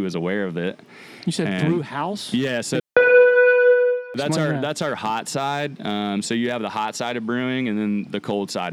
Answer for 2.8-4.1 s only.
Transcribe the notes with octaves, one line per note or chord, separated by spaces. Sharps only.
B4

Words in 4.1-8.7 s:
that's our that. that's our hot side. Um, so you have the hot side of brewing and then the cold side